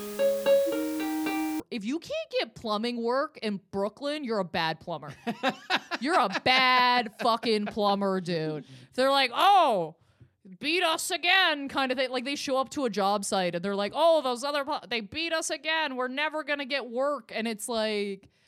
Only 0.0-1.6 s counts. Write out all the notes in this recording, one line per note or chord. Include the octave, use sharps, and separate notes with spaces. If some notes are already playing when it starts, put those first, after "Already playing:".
Already playing: G#3 G#4
C#5
C#5
E4
D#4 A#4
G4
G4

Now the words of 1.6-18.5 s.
If you can't get plumbing work in Brooklyn, you're a bad plumber. you're a bad fucking plumber, dude. They're like, oh. Beat us again, kind of thing. Like they show up to a job site and they're like, "Oh, those other pl- they beat us again. We're never gonna get work." And it's like,